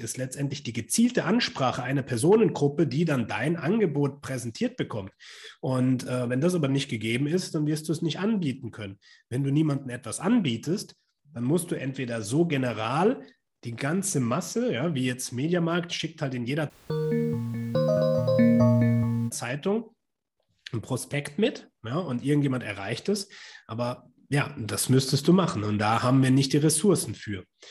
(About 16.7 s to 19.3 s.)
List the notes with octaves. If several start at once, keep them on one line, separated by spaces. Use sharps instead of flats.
D#3 A#4
A#3
A#2
A#3
D#3 C5
D#5
D#3 C5
A#2 D#5
C5
A#3
A#2 D#5
A#3
A#2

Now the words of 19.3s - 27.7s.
Zeitung ein Prospekt mit, ja, und irgendjemand erreicht es. Aber ja, das müsstest du machen. Und da haben wir nicht die Ressourcen für.